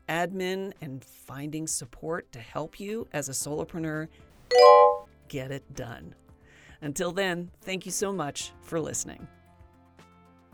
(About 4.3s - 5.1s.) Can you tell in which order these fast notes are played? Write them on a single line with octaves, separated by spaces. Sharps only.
B4 F#5 D5 C6 G#5